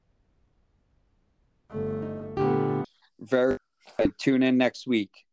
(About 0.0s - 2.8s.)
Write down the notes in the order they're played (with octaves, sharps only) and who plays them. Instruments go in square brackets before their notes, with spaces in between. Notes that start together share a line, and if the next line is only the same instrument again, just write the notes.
[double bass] G1 A3
[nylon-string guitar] D#4
[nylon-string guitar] A#2 D3 G4 [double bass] A3 B3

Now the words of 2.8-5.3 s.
Very. Tune in next week.